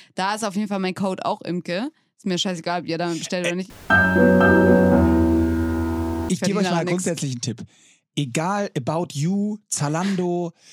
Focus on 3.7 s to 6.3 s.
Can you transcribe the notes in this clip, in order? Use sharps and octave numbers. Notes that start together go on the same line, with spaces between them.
F#2 E6 G6
F#3 B3
F#2 E6 G6
F#3 B3
E2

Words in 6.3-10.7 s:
Äh, Ich gebe euch mal daran einen grundsätzlichen Tipp. Egal, About You, Zalando,